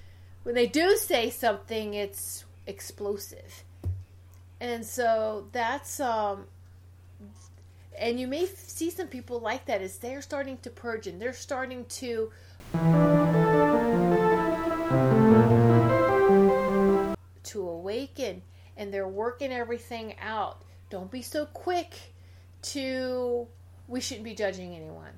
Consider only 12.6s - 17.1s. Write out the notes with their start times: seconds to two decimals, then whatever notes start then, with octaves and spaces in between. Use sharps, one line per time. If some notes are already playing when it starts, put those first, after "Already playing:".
12.74 E3
12.93 D4
13.13 E3
13.33 A4
13.53 D4
13.73 A#3
13.93 F3
14.11 A4
14.32 E4
14.52 E4
14.70 E4
14.90 C3
15.11 A3
15.30 A#2
15.50 A#2
15.70 E4
15.89 C5
16.08 G4
16.29 G3
16.49 C5
16.68 G3
16.88 E4